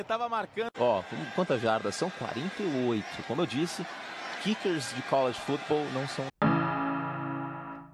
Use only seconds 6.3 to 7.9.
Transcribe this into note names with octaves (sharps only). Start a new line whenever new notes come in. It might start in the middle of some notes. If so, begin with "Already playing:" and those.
A1 C#3 E3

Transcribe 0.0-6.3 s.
tava marcando. Ó, quantas jardas? São 48. Como eu disse, kickers de college football não são